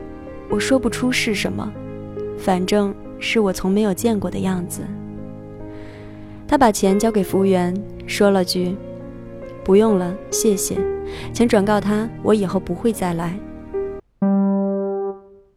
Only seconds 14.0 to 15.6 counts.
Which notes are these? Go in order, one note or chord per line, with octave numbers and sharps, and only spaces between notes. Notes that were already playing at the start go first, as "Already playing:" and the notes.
G3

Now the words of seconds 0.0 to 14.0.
我说不出是什么，反正。是我从没有见过的样子。他把钱交给服务员，说了句：“不用了，谢谢，请转告他，我以后不会再来。”